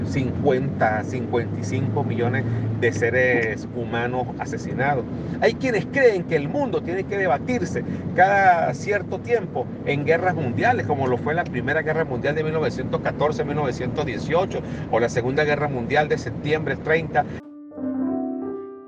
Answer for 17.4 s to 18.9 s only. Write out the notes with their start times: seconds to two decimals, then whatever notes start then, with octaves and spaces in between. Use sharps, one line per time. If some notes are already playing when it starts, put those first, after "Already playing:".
Already playing: D4
17.71 D4
17.77 C4
17.83 D4
17.94 C4
18.02 E4
18.06 F#4
18.42 G4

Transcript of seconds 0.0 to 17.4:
50, 55 millones de seres humanos asesinados. Hay quienes creen que el mundo tiene que debatirse cada cierto tiempo en guerras mundiales, como lo fue la Primera Guerra Mundial de 1914-1918 o la Segunda Guerra Mundial de septiembre 30